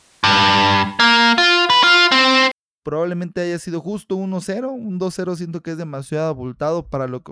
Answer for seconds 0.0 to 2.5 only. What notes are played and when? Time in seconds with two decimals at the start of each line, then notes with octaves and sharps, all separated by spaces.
0.24 G2
1.00 A#3
1.38 F4
1.70 B4
1.83 F4
2.12 C4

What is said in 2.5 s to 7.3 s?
probablemente haya sido justo 1-0, un 2-0 siento que es demasiado abultado para lo que